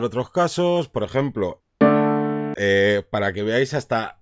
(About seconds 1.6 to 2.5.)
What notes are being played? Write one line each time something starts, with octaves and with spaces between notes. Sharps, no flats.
D3 A3 D5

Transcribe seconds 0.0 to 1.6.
otros casos, por ejemplo,